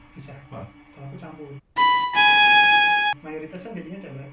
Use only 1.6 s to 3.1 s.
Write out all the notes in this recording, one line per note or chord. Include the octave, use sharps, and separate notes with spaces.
B5
G#5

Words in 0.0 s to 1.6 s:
Bisa. Wah. kalau aku campur.